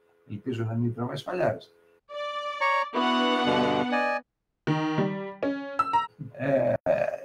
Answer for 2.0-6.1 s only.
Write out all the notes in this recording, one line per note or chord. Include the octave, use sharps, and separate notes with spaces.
D5
C#5 A#5 C#6
B3 D4 E4 F#4 F#5
G2 B2 D3
D5 D#5 G#5
D#3
G3
C#4
E6
A#5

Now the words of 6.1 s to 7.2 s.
Ε,